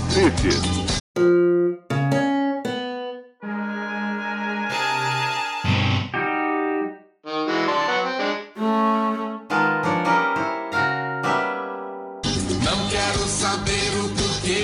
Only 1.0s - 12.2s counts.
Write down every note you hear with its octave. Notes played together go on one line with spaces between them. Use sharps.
F3
C#3
C#4
B3
G#3 D4 A#4 G#5
C3 G#4 A5
G2 B2 C4
G3 D#4 F#4 G4
D#3
E3 G#3 F#4
D5 A5 C6
F#3 B3 F#5
C4
G#3 D4
A3 C#4
D#3 G#3 B3 F4 A#4 A5
F3 D4 C#5 D5
G3 A#3 C#4 A#4 B4 D#5
E4 C5 C#5
C#3 F#4 A#4 F5 A#5
G3 A#3 B3 C#4 G4 E5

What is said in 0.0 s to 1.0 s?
Triste.